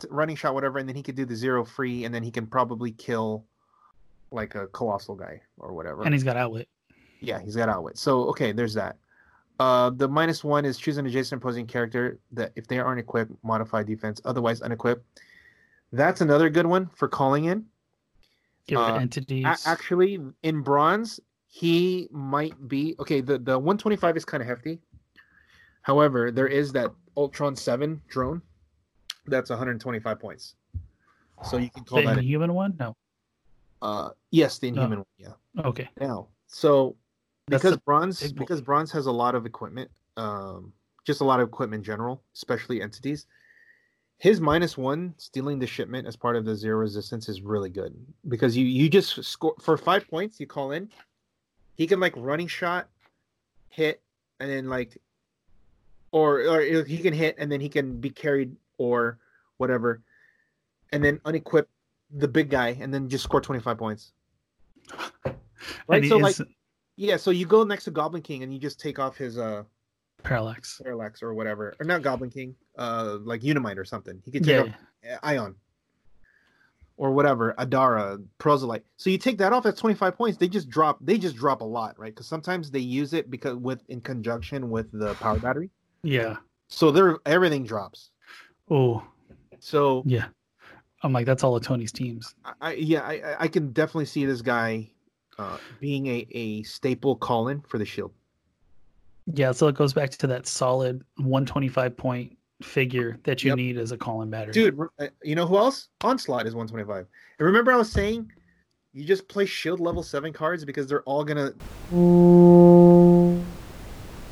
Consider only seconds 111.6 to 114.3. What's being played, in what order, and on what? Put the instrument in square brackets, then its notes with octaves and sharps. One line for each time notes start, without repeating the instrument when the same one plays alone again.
[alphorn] F3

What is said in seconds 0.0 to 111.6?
running shot, whatever, and then he could do the zero free, and then he can probably kill like a colossal guy or whatever. And he's got outwit. Yeah, he's got outwit. So okay, there's that. Uh, the minus one is choose an adjacent opposing character that if they aren't equipped, modify defense. Otherwise, unequipped. That's another good one for calling in. Rid Uh, entities. A- actually, in bronze, he might be okay. The the 125 is kind of hefty. However, there is that Ultron Seven drone. That's 125 points. So you can call that the that. inhuman one? No. Uh, yes, the Inhuman one. Yeah. Okay. Now, so because bronze because bronze has a lot of equipment um just a lot of equipment in general especially entities his minus one stealing the shipment as part of the zero resistance is really good because you you just score for five points you call in he can like running shot hit and then like or or he can hit and then he can be carried or whatever and then unequip the big guy and then just score 25 points right so like yeah, so you go next to Goblin King and you just take off his uh parallax. Parallax or whatever, or not Goblin King, uh, like Unimind or something. He can take Yeah. off Ion or whatever, Adara, Proselyte. So you take that off. That's twenty five points. They just drop. They just drop a lot, right? Because sometimes they use it because with in conjunction with the power battery. Yeah. So they're everything drops. Oh, So yeah. I'm like, that's all of Tony's teams. I, yeah, I, I- can definitely see this guy uh, being a, a staple call in for the shield. Yeah, so it goes back to that solid 125 point figure that you Yep. need as a call-in battery. Dude, uh, you know who else? Onslaught is 125. And remember I was saying you just play shield level 7 cards because they're all going to